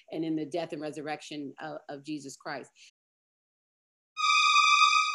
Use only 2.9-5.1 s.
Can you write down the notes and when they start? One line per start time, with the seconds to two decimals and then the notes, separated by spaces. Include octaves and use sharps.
4.15 D6 D#6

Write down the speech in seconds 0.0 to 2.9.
and in the death and resurrection of, of Jesus Christ.